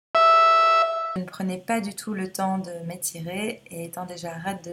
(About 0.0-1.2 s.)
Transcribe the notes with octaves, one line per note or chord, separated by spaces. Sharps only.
E5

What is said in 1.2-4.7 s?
ne prenais pas du tout le temps de m'étirer et étant déjà rade de